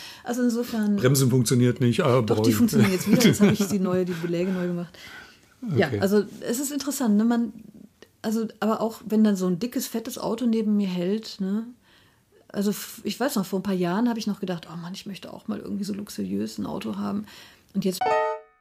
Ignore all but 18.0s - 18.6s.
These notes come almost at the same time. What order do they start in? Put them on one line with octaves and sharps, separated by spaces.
F#5 A4 D#5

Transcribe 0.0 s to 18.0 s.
Also insofern. Bremsen funktioniert nicht. Aber Doch, die funktionieren jetzt wieder. Jetzt habe ich die neue, die Beläge neu gemacht. Ja, Okay. also es ist interessant, ne? Man, also, aber auch wenn dann so ein dickes, fettes Auto neben mir hält, ne? Also ich weiß noch, vor ein paar Jahren habe ich noch gedacht, oh Mann, ich möchte auch mal irgendwie so luxuriös ein Auto haben. Und jetzt